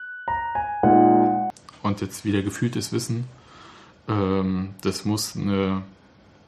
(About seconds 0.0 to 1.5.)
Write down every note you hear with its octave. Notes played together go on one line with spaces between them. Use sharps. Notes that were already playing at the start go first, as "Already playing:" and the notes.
Already playing: F#6
A#5
G#5
A#2 G#3 D#4 F#5